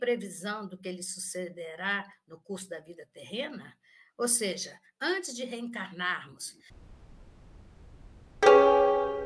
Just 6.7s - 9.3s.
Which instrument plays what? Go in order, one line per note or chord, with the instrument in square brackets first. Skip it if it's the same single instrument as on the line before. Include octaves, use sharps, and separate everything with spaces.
[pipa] C#4 G4 [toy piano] G#4 B4